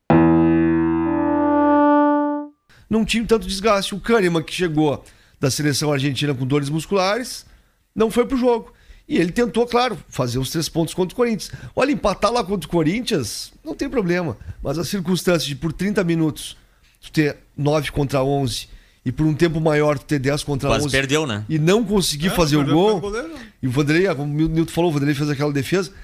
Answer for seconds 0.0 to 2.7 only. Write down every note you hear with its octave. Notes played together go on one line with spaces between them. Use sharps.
E2
D4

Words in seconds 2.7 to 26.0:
não tinham tanto desgaste. O Kahneman, que chegou da seleção argentina com dores musculares, não foi pro jogo. E ele tentou, claro, fazer os três pontos contra o Corinthians. Olha, empatar lá contra o Corinthians, não tem problema. Mas a circunstância de por 30 minutos tu ter 9 contra 11 e por um tempo maior tu ter 10 contra Quase 11 perdeu, né? e não conseguir É, fazer o gol. pro goleiro. E o Vanderlei, como o Nilton falou, o Vanderlei fez aquela defesa.